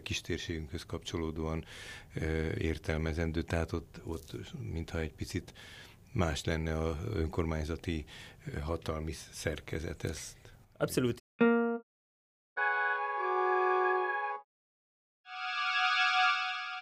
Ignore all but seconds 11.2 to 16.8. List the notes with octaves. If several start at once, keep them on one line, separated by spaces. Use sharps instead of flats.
A#3
G#4 B4 C#5 F#5 G#5
F#4 D6
F#5 D6 D#6 F6 G#6 E7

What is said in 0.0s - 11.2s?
kistérségünkhöz kapcsolódóan ö, értelmezendő. Tehát ott, ott mintha egy picit más lenne a önkormányzati hatalmi szerkezet. Ezt Abszolút